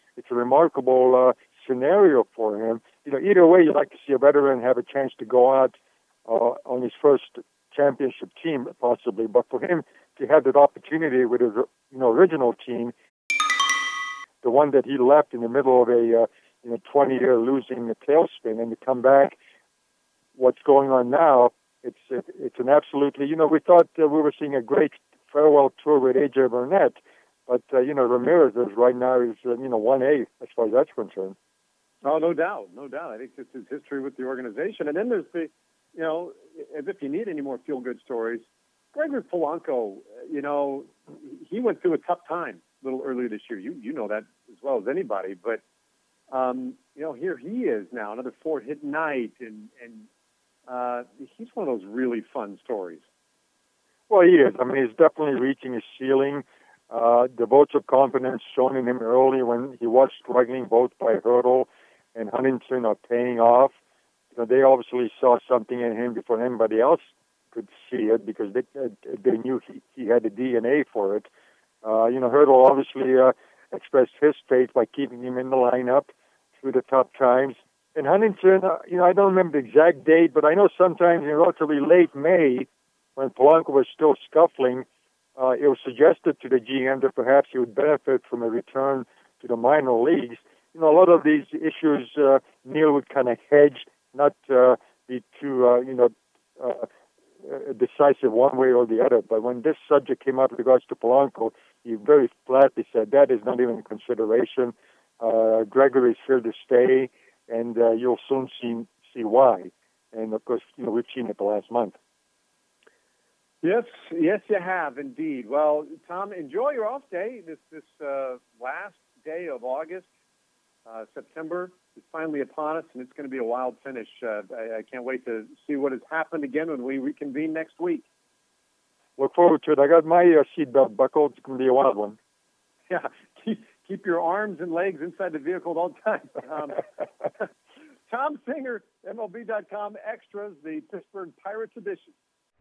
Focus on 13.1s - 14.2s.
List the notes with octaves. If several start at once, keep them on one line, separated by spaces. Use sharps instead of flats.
D7
D#6
B6
C#6
B6